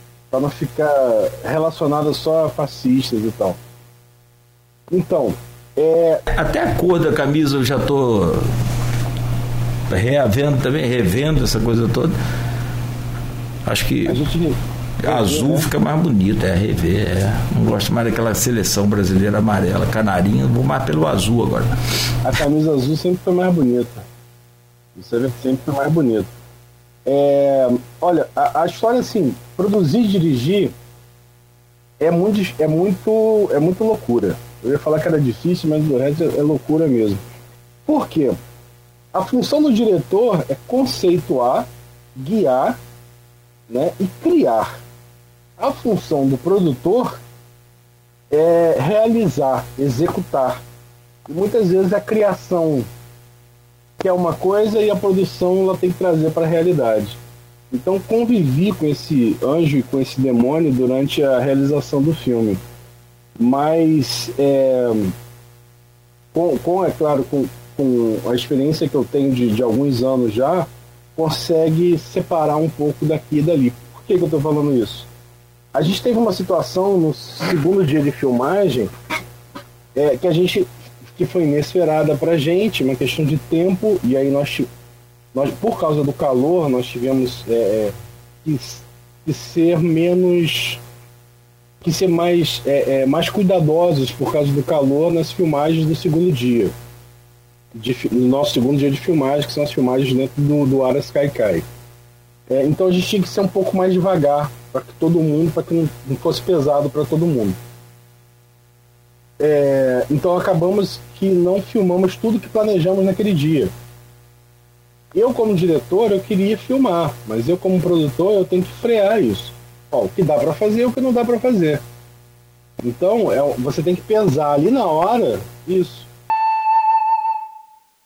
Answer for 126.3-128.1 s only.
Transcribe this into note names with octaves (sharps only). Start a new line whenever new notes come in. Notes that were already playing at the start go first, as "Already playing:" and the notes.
Already playing: A5